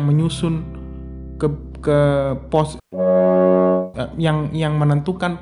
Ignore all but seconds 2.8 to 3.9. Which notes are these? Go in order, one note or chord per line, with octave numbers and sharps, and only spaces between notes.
F#2 C#5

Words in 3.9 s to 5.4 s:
uh, yang yang menentukan